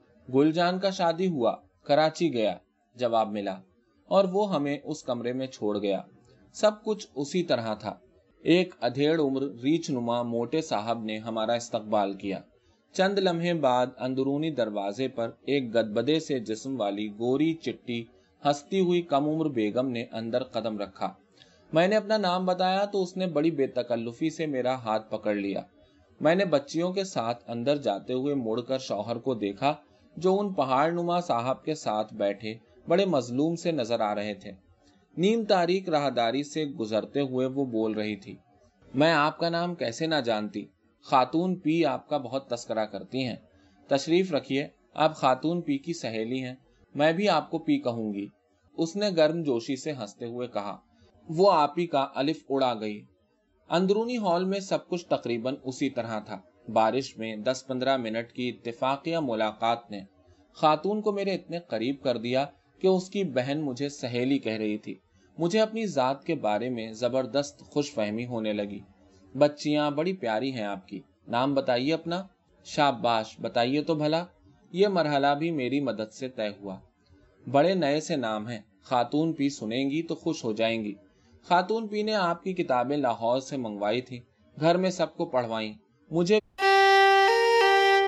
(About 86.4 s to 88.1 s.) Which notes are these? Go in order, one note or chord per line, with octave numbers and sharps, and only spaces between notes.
G4
A#4
G4